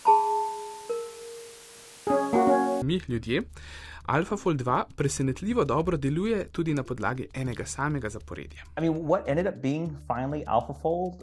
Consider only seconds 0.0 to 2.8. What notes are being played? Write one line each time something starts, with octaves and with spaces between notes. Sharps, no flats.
G#4 A5 B5
A#4
C#4 G#4
A#3 F#4 F#5 G#5
C#4